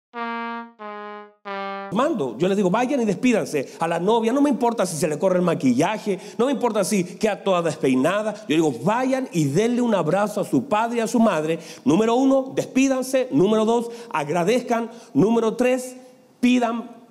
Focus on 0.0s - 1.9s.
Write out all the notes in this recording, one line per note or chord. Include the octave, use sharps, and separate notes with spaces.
A#3
G#3
G3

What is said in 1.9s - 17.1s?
mando. Yo les digo, vayan y despídanse a la novia. No me importa si se le corre el maquillaje, no me importa si queda toda despeinada. Yo digo, vayan y denle un abrazo a su padre y a su madre. Número uno, despídanse. Número dos, agradezcan. Número tres, pidan